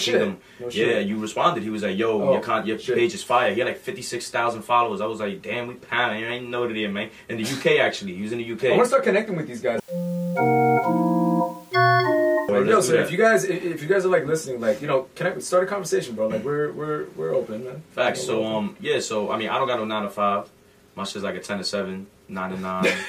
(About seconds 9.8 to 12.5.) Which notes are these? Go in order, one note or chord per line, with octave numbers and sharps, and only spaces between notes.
F3
C3 A#3 D#4 A#4 F#5
F3 A#3 D#4 E4
B2 F5 C#6 F#6 A6
D4 F4 D#5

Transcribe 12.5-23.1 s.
Word, Like, yo, so if you guys, if if you guys are like listening, like, you know, connect, start a conversation, bro. Like, we're we're we're open, man. Facts. So um yeah, so I mean I don't got no nine to five. My shit's like a ten to seven, nine to nine,